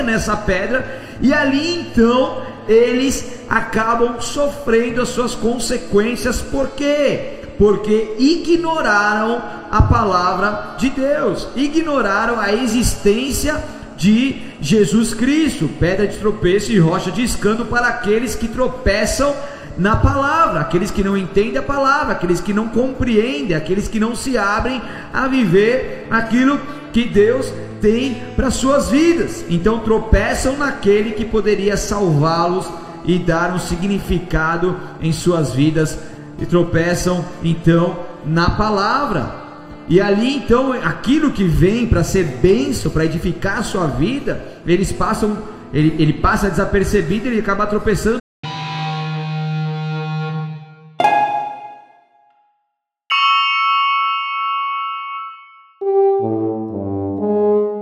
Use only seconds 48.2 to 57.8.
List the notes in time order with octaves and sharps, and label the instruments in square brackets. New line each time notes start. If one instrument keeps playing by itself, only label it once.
[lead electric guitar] D#3 B5
[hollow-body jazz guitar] F5 G#5
[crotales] C#6 E6 C#7 F7 F#7
[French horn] G4
A2
G2
G#3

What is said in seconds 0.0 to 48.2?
nessa pedra, e ali então eles acabam sofrendo as suas consequências, por quê? Porque ignoraram a palavra de Deus, ignoraram a existência de Jesus Cristo, pedra de tropeço e rocha de escândalo para aqueles que tropeçam na palavra, aqueles que não entendem a palavra, aqueles que não compreendem, aqueles que não se abrem a viver aquilo que Deus tem para suas vidas. Então tropeçam naquele que poderia salvá-los e dar um significado em suas vidas e tropeçam então na palavra. E ali então, aquilo que vem para ser benção, para edificar a sua vida, eles passam, ele, ele passa desapercebido, ele acaba tropeçando,